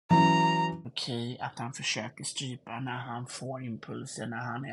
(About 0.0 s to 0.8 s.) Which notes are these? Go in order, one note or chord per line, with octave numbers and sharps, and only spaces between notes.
E3 F#3 C#4 A#5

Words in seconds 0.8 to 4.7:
okej att han försöker strypa när han får impulser när han är